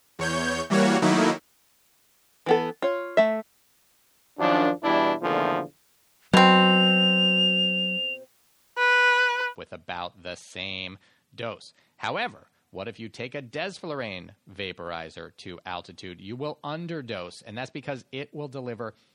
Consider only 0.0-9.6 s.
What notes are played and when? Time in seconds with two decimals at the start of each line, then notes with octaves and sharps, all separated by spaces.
0.19 E2 C#5 G6
0.70 E3 G3 A#3 F#4 C#5
1.02 D#3 F#3 A3 A#3 D#4 E4
2.46 E3 B3 A4
2.82 F4 C#5
3.17 A3 E5
4.39 F#2 D#3 F3 D4
4.83 B2 E3 G3 D4 E4
5.22 E2 A#2 D3 D#3 F3 A3
6.33 B2 F#3 C4 F7
8.78 B4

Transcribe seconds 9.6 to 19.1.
with about the same dose. However, what if you take a desflurane vaporizer to altitude? You will underdose, and that's because it will deliver